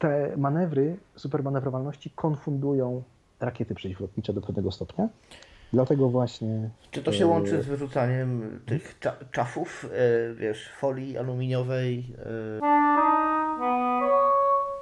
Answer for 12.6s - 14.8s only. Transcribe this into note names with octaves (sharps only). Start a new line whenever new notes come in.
D4
D#4
B3
C#5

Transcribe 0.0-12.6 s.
te manewry supermanewrowalności konfundują rakiety przeciwlotnicze do pewnego stopnia. Dlatego właśnie. Czy to się e, łączy z wyrzucaniem tych cza czafów, e, wiesz, folii aluminiowej,